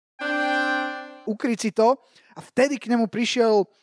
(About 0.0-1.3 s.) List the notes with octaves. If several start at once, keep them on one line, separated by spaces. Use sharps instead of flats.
C4 D4 G5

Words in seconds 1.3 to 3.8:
ukryť si to. A vtedy k nemu prišiel